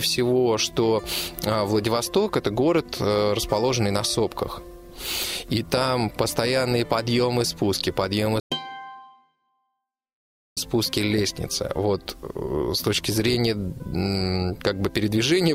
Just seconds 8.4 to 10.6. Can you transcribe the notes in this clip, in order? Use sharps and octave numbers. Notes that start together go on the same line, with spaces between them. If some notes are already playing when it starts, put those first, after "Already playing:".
G5 C6